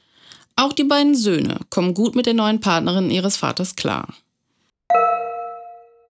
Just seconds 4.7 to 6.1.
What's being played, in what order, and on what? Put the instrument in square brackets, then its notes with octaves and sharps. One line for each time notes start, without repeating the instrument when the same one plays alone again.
[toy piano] A#4 F5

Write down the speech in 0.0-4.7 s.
Auch die beiden Söhne kommen gut mit der neuen Partnerin ihres Vaters klar.